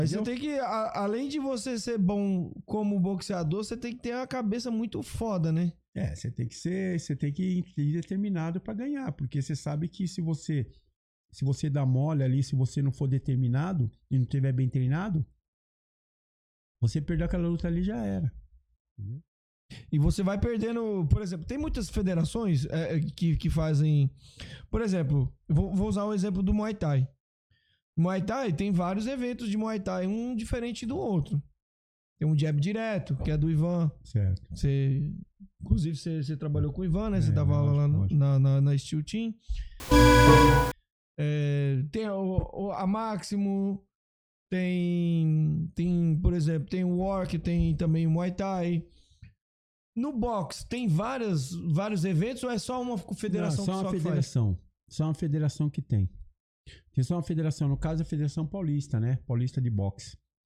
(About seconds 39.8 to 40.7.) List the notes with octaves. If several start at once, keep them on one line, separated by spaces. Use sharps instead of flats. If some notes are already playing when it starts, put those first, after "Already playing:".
A#1 B2 D4 B4 G#6 D7
C#2 A#4 C#6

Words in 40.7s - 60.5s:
É, tem o- a Máximo, tem, tem, por exemplo, tem o Work, tem também o Muay Thai. No box, tem várias, vários eventos ou é só uma federação Não, que só só uma faz? federação. Só uma federação que tem. Tem só uma federação, no caso a Federação Paulista, né? Paulista de boxe.